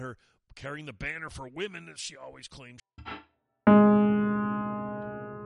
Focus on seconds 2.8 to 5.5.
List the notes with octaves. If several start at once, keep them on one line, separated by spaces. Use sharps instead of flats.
G#3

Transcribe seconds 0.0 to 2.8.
her carrying the banner for women, as she always claims